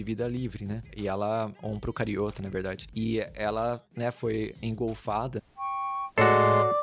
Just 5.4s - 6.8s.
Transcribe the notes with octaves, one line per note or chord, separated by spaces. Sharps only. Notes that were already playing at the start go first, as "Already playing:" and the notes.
G5 C#6
A2 G#3 F#4 A4 C#5 D5 D6 C7